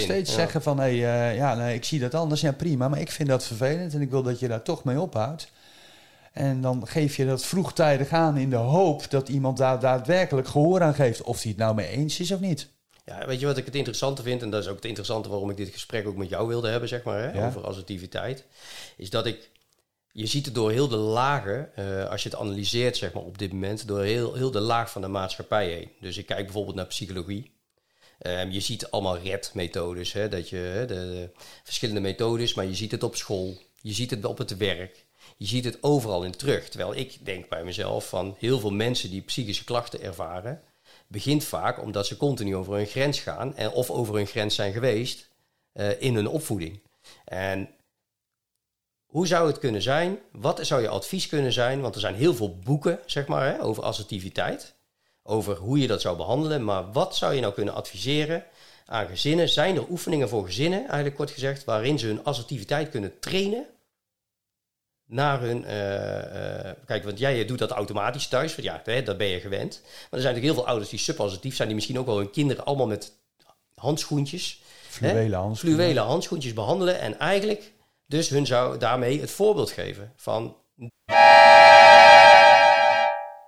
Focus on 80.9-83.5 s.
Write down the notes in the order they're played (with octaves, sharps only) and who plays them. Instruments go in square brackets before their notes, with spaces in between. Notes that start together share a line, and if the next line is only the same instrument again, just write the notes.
[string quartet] D5 E5 G5 G#5 A#5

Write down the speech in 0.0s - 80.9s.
steeds zeggen van, hé, hey, uh, ja, nee, ik zie dat anders. Ja, prima, maar ik vind dat vervelend en ik wil dat je daar toch mee ophoudt. En dan geef je dat vroegtijdig aan in de hoop dat iemand daar daadwerkelijk gehoor aan geeft. Of hij het nou mee eens is of niet. Ja, weet je wat ik het interessante vind, en dat is ook het interessante waarom ik dit gesprek ook met jou wilde hebben, zeg maar, hè, over assertiviteit, is dat ik, je ziet het door heel de lagen, uh, als je het analyseert, zeg maar, op dit moment, door heel, heel de laag van de maatschappij heen. Dus ik kijk bijvoorbeeld naar psychologie. Um, je ziet allemaal red-methodes, hè, dat je de, de verschillende methodes, maar je ziet het op school, je ziet het op het werk. Je ziet het overal in terug. Terwijl ik denk bij mezelf van heel veel mensen die psychische klachten ervaren, begint vaak omdat ze continu over hun grens gaan en of over hun grens zijn geweest uh, in hun opvoeding. En hoe zou het kunnen zijn? Wat zou je advies kunnen zijn? Want er zijn heel veel boeken, zeg maar, hè, over assertiviteit. Over hoe je dat zou behandelen. Maar wat zou je nou kunnen adviseren aan gezinnen? Zijn er oefeningen voor gezinnen, eigenlijk kort gezegd, waarin ze hun assertiviteit kunnen trainen? Naar hun. Uh, uh, kijk, want jij doet dat automatisch thuis, ja, hè, dat ben je gewend. Maar er zijn natuurlijk heel veel ouders die subassertief zijn, die misschien ook wel hun kinderen allemaal met handschoentjes, fluwelen handschoentjes behandelen. En eigenlijk dus hun zou daarmee het voorbeeld geven van